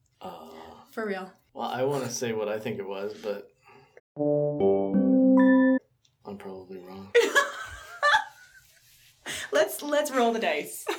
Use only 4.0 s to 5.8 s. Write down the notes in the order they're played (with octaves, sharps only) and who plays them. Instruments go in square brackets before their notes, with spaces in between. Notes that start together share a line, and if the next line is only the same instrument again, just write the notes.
[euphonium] D3
[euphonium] G2 [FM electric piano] G4
[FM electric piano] G3 [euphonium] C4
[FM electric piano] B5 A6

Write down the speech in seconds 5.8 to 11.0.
I'm probably wrong. Let's let's roll the dice.